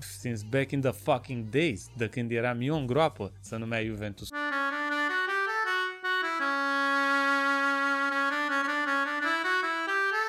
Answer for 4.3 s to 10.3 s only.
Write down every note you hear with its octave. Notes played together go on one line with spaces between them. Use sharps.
D4
C#4
D4
D4
F#4
G4
A4
F#4
F#4
E4
C#4
C#4
D4
C#4
C#4
D4
C#4
D4
D4
E4
F#4
E4
G4
A4